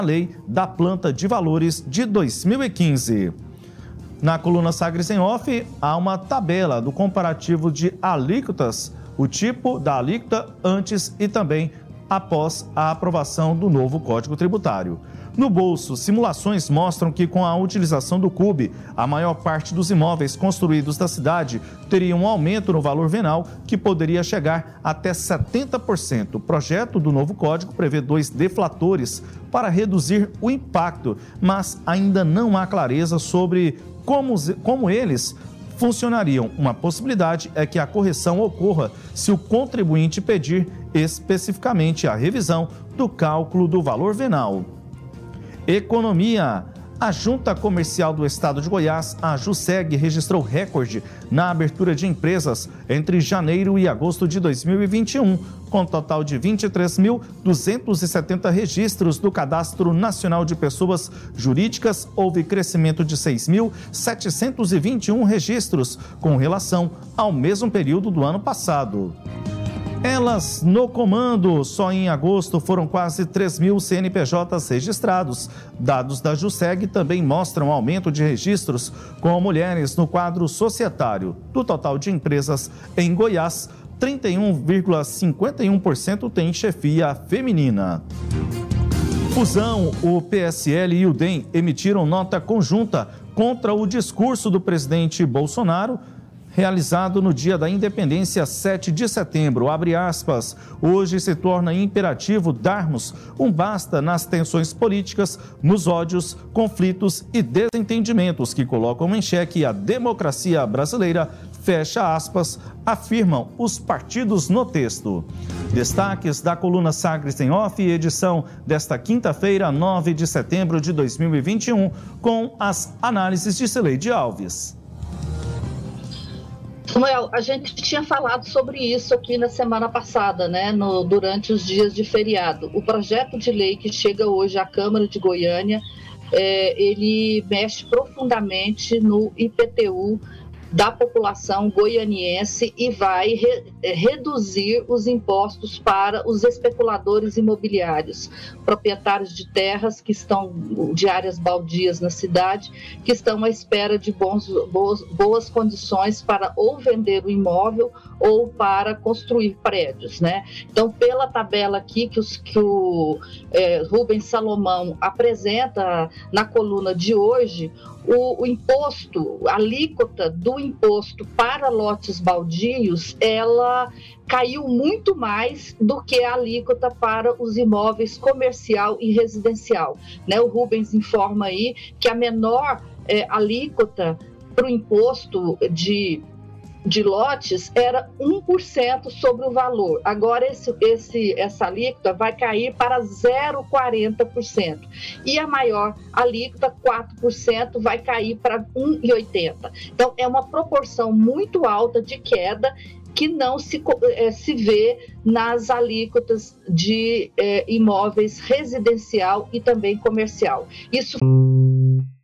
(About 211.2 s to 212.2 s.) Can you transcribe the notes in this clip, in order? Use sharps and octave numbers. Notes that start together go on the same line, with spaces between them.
C3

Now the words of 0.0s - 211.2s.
lei da planta de valores de 2015. Na coluna Sagres em Off, há uma tabela do comparativo de alíquotas, o tipo da alíquota antes e também após a aprovação do novo Código Tributário. No bolso, simulações mostram que com a utilização do CUB, a maior parte dos imóveis construídos da cidade teria um aumento no valor venal que poderia chegar até 70%. O projeto do novo código prevê dois deflatores para reduzir o impacto, mas ainda não há clareza sobre como, como eles funcionariam. Uma possibilidade é que a correção ocorra se o contribuinte pedir especificamente a revisão do cálculo do valor venal. Economia. A Junta Comercial do Estado de Goiás, a JUSEG, registrou recorde na abertura de empresas entre janeiro e agosto de 2021, com total de 23.270 registros do Cadastro Nacional de Pessoas Jurídicas, houve crescimento de 6.721 registros com relação ao mesmo período do ano passado. Elas no comando. Só em agosto foram quase 3 mil CNPJs registrados. Dados da JUSEG também mostram aumento de registros com mulheres no quadro societário. Do total de empresas em Goiás, 31,51% tem chefia feminina. Fusão, o PSL e o DEM emitiram nota conjunta contra o discurso do presidente Bolsonaro realizado no dia da independência 7 de setembro. Abre aspas. Hoje se torna imperativo darmos um basta nas tensões políticas, nos ódios, conflitos e desentendimentos que colocam em xeque a democracia brasileira. Fecha aspas, afirmam os partidos no texto. Destaques da coluna Sagres em Off, edição desta quinta-feira, 9 de setembro de 2021, com as análises de Celeide Alves. Samuel, a gente tinha falado sobre isso aqui na semana passada, né, no, durante os dias de feriado. O projeto de lei que chega hoje à Câmara de Goiânia, é, ele mexe profundamente no IPTU da população goianiense e vai re, eh, reduzir os impostos para os especuladores imobiliários, proprietários de terras que estão de áreas baldias na cidade, que estão à espera de bons, boas, boas condições para ou vender o imóvel ou para construir prédios, né? Então, pela tabela aqui que, os, que o é, Rubens Salomão apresenta na coluna de hoje, o, o, imposto, a alíquota do imposto para lotes baldios, ela caiu muito mais do que a alíquota para os imóveis comercial e residencial. Né? O Rubens informa aí que a menor é, alíquota para o imposto de de lotes era 1% sobre o valor. Agora esse, esse, essa alíquota vai cair para 0,40%. E a maior alíquota, 4%, vai cair para 1,80%. Então é uma proporção muito alta de queda que não se, é, se vê nas alíquotas de é, imóveis residencial e também comercial. Isso